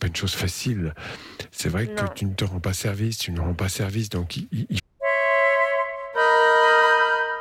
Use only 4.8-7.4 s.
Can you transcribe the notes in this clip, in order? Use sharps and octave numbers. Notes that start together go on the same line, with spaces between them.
C#5 E5 C6
A#4 D#5 B5 F6 G6